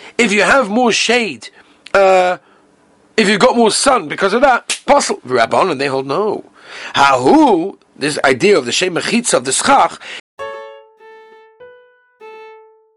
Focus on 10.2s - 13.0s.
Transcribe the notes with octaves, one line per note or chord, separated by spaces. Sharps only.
A4 C#5
A4
B4
A4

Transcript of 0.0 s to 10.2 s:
if you have more shade, uh, if you've got more sun because of that, possible. Rabban, and they hold no. Hahu, this idea of the shem mechitza of the schach,